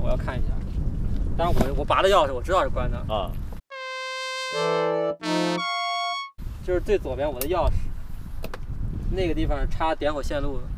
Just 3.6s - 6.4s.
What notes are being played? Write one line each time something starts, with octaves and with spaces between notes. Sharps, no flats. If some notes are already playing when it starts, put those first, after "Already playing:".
C5
E3 A4 D5
F3 A3 D#4
F5 C#6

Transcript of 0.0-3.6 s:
我要看一下。但是我我拔的钥匙我知道是关的啊，